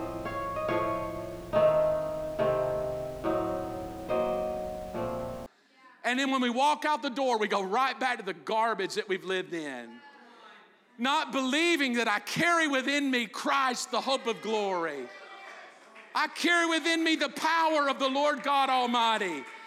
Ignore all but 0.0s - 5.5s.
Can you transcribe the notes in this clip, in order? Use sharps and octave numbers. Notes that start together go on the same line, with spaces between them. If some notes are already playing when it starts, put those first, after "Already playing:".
Already playing: A2 F3 C4 C5 D#5
C#5 F5
D#5
A2 F3 A3 C#5 F5
D#3 A3 C4 D#4
C3 D#3 A3 C4
A2 F#3 C4 D#4
D#3 F#3 A#3 C5 D#5
A#2 F3 A3 C4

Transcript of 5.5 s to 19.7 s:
And then when we walk out the door, we go right back to the garbage that we've lived in not believing that I carry within me Christ, the hope of glory. I carry within me the power of the Lord God Almighty.